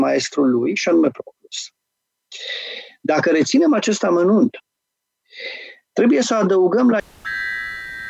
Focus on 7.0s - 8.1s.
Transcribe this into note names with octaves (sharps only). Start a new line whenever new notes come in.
E6 G6 G#6 A#6 B6